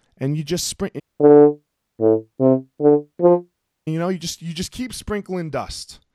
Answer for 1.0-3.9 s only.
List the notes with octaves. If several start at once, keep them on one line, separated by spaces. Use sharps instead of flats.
D3
A2
C3
D3
F3